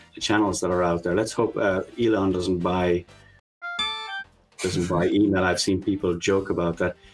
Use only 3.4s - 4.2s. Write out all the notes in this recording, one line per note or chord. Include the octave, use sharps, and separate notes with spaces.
F5
A4 D6
G5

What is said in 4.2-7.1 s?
doesn't buy email. I've seen people joke about that.